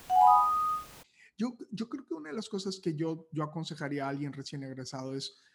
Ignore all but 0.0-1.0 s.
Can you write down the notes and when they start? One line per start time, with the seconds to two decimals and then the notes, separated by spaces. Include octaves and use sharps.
0.10 F#5
0.15 G#5
0.21 B5
0.27 D#6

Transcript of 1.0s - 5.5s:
Yo, yo creo que una de las cosas que yo, yo aconsejaría a alguien recién egresado es